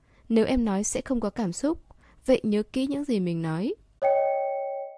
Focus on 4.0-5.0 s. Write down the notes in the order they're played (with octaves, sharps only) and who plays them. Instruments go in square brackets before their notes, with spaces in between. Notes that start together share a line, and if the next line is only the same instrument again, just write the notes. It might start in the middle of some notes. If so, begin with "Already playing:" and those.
[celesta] C#5 D#5 G5 C#7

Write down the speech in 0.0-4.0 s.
Nếu em nói sẽ không có cảm xúc, vậy nhớ kỹ những gì mình nói.